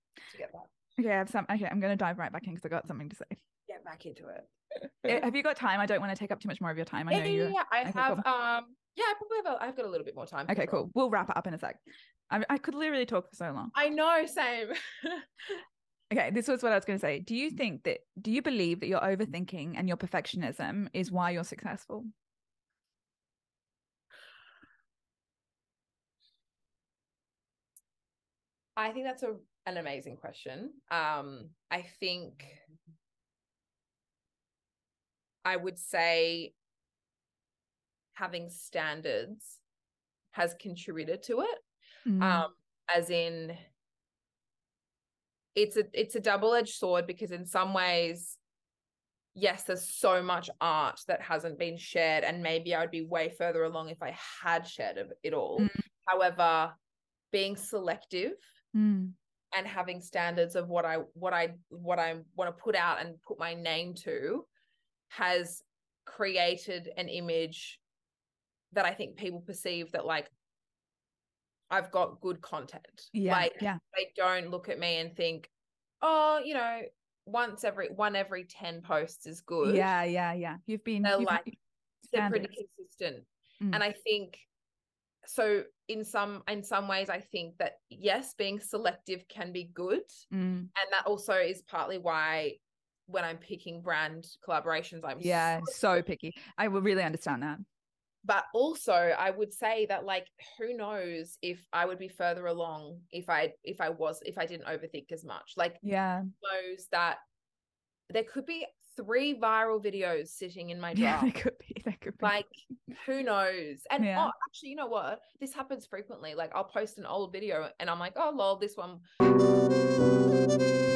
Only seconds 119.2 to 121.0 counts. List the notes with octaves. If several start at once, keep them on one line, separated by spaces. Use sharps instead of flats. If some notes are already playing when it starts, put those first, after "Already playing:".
Already playing: C3 G3 B3 F#4
D5
C5
C3 G3 B3 F#4 B4
D5
C5
D5
C5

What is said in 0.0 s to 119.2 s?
to get that, Okay, I have some. Okay, I'm going to dive right back in because I got something to say. get back into it. Eh, Have you got time? I don't want to take up too much more of your time. I yeah, know you're. yeah, I okay, have cool. um yeah, I probably have a, I've got a little bit more time. Okay, cool. We'll wrap it up in a sec. I, I could literally talk for so long. I know, same. Okay, this was what I was going to say. Do you think that, do you believe that your overthinking and your perfectionism is why you're successful? I think that's a an amazing question. Um, I think I would say having standards has contributed to it. Mm, Um, as in it's a it's a double-edged sword because in some ways, yes, there's so much art that hasn't been shared, and maybe I would be way further along if I had shared it- all. Mm. However, being selective mm, and having standards of what I what I what I want to put out and put my name to has created an image that I think people perceive that like I've got good content. yeah, Like yeah, they don't look at me and think, oh, you know, once every one every 10 posts is good. yeah, yeah, yeah. You've been, They're you've like- They're pretty consistent. Mm. And I think so in some in some ways I think that yes, being selective can be good. Mm, and that also is partly why when I'm picking brand collaborations, I'm yeah, so- so picky. I will really understand that. but also I would say that like who knows if I would be further along if I if I was if I didn't overthink as much. Like Yeah, knows that there could be three viral videos sitting in my yeah, draft. there could be, there could be. like who knows? And Yeah. oh actually you know what? This happens frequently. Like i'll post an old video and i'm like oh lol this one